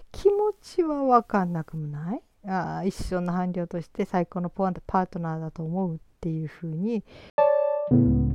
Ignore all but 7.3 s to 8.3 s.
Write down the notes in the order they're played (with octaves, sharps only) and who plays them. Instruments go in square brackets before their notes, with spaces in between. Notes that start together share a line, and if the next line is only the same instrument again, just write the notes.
[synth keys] C#5 A5 [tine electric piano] D5
[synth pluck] A2 C#3 [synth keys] B3
[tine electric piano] C#2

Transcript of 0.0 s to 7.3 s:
気持ちは分かんなくもない？あ一生の伴侶として最高のポンパートナーだと思うっていうふうに、